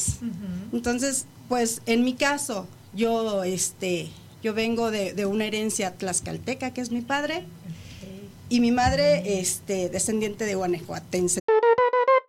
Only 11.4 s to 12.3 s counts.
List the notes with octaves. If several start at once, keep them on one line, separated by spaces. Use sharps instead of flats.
A4
A#4
B4
B4
C5